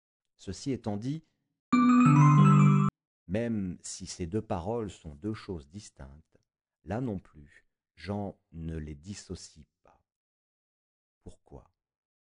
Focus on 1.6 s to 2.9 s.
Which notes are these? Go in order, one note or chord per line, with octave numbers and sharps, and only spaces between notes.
B3 D6
D#6
D#6
D3 E6
B5
C6
G3
E6
D#6
D6